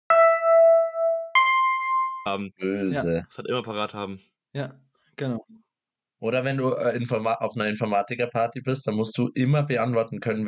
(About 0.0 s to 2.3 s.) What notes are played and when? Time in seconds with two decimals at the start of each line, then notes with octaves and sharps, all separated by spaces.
0.10 E5
1.35 C6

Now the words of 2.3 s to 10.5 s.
haben. Böse. Das hat immer parat haben. Ja, genau. Oder wenn du äh, Informa auf einer Informatiker-Party bist, dann musst du immer beantworten können,